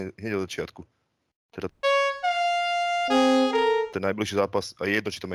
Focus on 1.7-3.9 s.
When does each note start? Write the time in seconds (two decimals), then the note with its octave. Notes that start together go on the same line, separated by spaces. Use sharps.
1.83 C#5
2.24 F5
3.10 C4 G#4
3.53 A4 A#4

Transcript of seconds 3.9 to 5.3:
ten najbližší zápas, a jedno, či tam